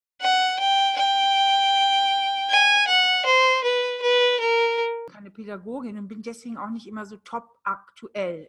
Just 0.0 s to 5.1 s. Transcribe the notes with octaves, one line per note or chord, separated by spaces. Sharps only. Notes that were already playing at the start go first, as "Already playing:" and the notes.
F#5
G5
G5
G#5
F#5
C5
B4
B4
A#4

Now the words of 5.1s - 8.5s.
keine Pädagogin und bin deswegen auch nicht immer so top aktuell.